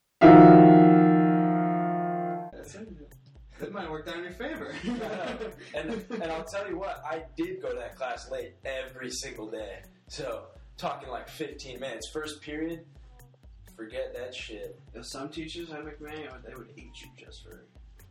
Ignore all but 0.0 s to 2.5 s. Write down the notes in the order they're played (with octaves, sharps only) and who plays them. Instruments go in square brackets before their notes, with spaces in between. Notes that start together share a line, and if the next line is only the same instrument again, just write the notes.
[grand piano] D#3 F3 F#4 E5 F5